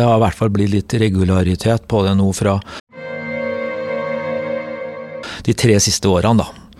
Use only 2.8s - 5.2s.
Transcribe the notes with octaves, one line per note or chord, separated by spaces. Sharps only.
D#3 A#3 C5 C#5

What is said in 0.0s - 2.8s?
har i hvert fall blitt litt regularitet på det nå fra